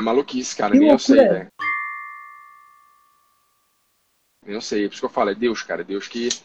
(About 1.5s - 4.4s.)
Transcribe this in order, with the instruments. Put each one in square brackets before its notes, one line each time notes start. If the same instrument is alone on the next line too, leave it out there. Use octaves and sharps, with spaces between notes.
[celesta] C#6 D6 A6 A#6 C7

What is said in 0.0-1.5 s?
É maluquice, cara. Que nem eu sei, né?